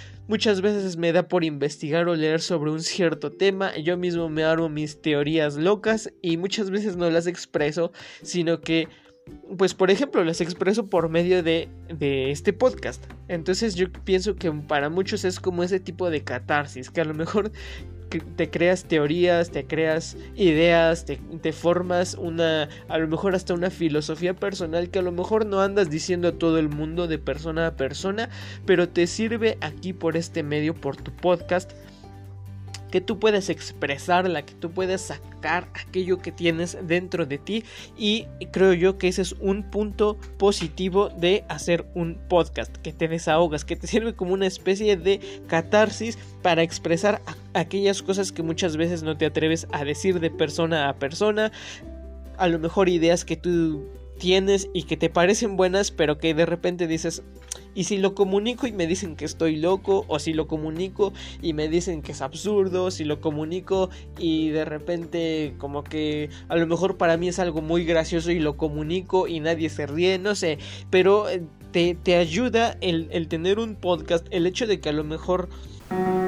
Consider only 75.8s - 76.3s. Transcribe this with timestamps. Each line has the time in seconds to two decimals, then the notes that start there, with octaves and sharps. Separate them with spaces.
75.91 F#3
76.06 F#3